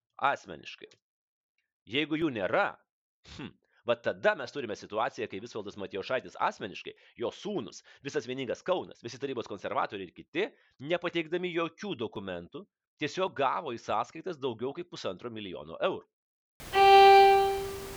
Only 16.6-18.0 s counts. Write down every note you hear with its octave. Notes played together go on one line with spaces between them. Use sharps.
G4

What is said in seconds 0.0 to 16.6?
asmeniškai. Jeigu jų nėra, hm, va tada mes turime situaciją, kai Visvaldas Matijošaitis asmeniškai, jo sūnus, visas vieningas Kaunas, visi tarybos konservatoriai ir kiti, nepateikdami jokių dokumentų, tiesiog gavo į sąskaitas daugiau kaip pusantro milijono eurų.